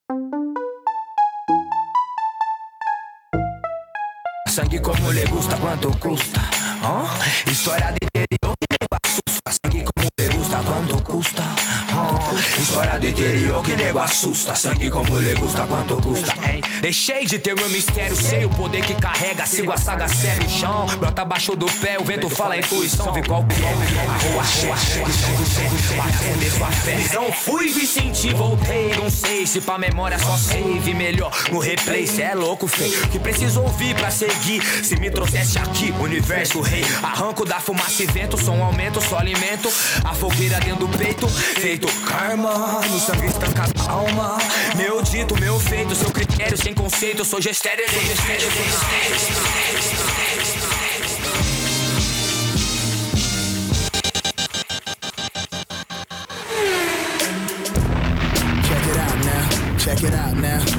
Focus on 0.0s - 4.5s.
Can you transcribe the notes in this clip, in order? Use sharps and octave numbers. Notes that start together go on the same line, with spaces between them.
C4
D4
B4
A5
G#5
F2 E3 G#5
A5
B5
A5
A5
A5
G#5
B1 A2 E3 F5
E5
G#5
F5